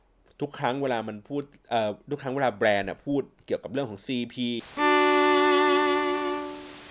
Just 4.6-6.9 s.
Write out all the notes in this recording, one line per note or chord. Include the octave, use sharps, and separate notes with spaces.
D4 F#4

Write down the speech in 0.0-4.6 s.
ทุกครั้งเวลามันพูดเอ่อทุกครั้งเวลาแบรนด์อะพูดเกี่ยวกับเรื่องของ CP